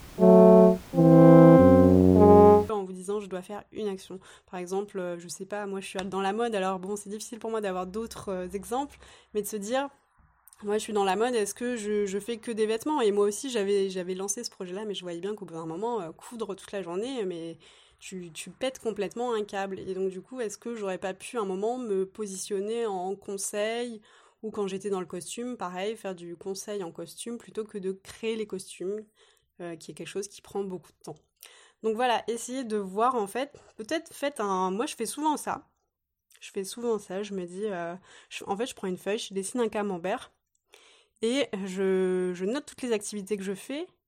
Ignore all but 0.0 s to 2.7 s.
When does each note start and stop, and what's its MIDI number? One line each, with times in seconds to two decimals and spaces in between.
0.20 0.71 54
0.20 0.70 57
0.95 1.56 52
0.95 2.02 60
1.59 2.67 42
2.16 2.57 56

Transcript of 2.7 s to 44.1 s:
en vous disant je dois faire une action. Par exemple, euh, je sais pas, moi je suis dans la mode, alors bon, c'est difficile pour moi d'avoir d'autres euh, exemples, mais de se dire moi, je suis dans la mode. Est-ce que je, je fais que des vêtements? Et moi aussi, j'avais j'avais lancé ce projet-là, mais je voyais bien qu'au bout d'un moment, euh, coudre toute la journée, mais tu, tu pètes complètement un câble. Et donc, du coup, est-ce que j'aurais pas pu un moment me positionner en conseil ou quand j'étais dans le costume, pareil, faire du conseil en costume plutôt que de créer les costumes, euh, qui est quelque chose qui prend beaucoup de temps. Donc voilà, essayez de voir en fait, peut-être faites un... Moi je fais souvent ça, je fais souvent ça, je me dis, euh, en fait je prends une feuille, je dessine un camembert, et je, note toutes les activités que je fais